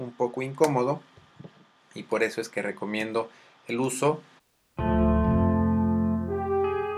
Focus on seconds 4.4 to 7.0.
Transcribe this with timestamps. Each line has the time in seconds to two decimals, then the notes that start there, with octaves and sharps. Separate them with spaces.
4.79 D1 F3 A3
5.24 F2 C3
6.29 G4
6.64 G#4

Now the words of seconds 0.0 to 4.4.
un poco incómodo y por eso es que recomiendo el uso